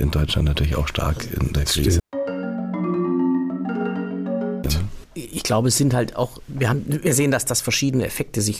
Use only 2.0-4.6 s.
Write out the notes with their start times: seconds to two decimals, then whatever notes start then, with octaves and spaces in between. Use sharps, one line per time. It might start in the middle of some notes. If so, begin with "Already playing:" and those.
2.13 C#4 C#5
2.27 F#3 A#4
2.43 A#3
2.58 F#3
2.74 F3 D#4
2.84 F4
2.89 F3
2.94 F4
3.04 C4
3.19 C4
3.35 C#4
3.50 F#3
3.65 A#3 A#4
3.75 G#4
3.81 F#3 A#4
3.96 C#4 A#4
4.11 F#3
4.26 A#3 C#5
4.41 F#3 G#4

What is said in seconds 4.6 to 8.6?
Ne? ich glaube, es sind halt auch, wir, haben, wir sehen, dass das verschiedene Effekte sich